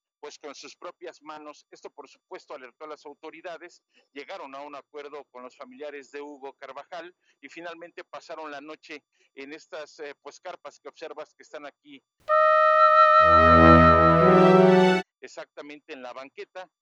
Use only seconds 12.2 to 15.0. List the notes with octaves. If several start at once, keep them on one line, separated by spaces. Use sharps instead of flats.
D#5 E6
E2
E3
F#3 G4 E5
F#5 A5